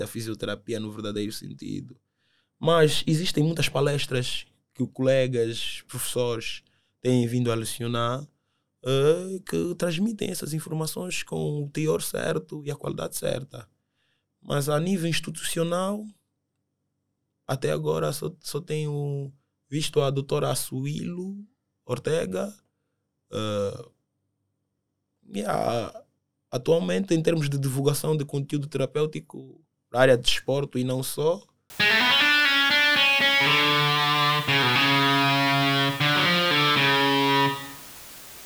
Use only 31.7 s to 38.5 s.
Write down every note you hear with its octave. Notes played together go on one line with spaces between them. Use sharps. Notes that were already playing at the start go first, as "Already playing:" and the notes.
G#3
A3
B3
C#4
D4
C#4
D4
C#4
C#4
C#3
D3
C#3
B2
C#3
D3
F#3
F3
D3
C#3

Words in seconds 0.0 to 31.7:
a fisioterapia no verdadeiro sentido. Mas existem muitas palestras que colegas, professores têm vindo a lecionar uh, que transmitem essas informações com o teor certo e a qualidade certa. Mas a nível institucional, até agora só, só tenho visto a doutora Suílo Ortega, uh, atualmente, em termos de divulgação de conteúdo terapêutico para a área de desporto e não só,